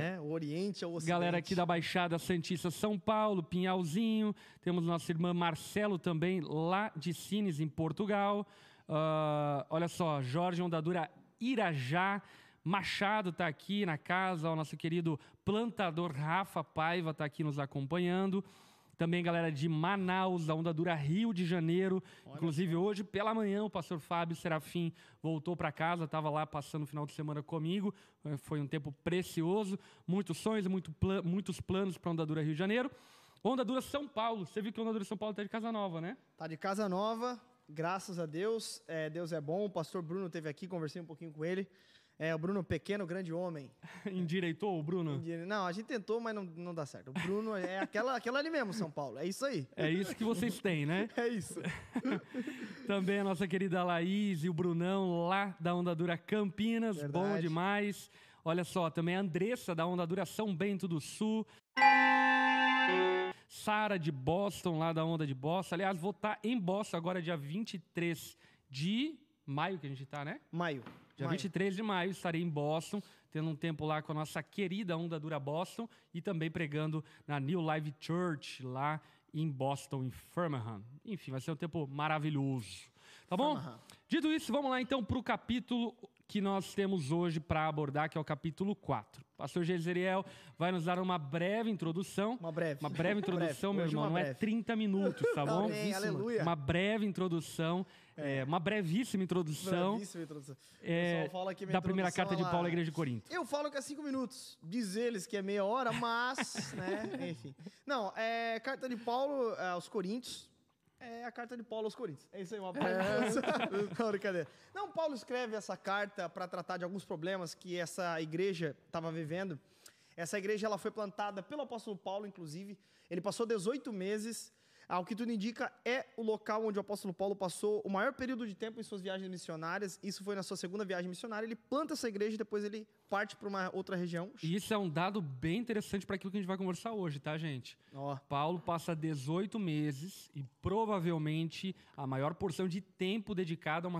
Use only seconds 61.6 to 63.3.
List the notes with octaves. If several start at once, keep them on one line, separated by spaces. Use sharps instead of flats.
C4 G#5 A5 B6
F#3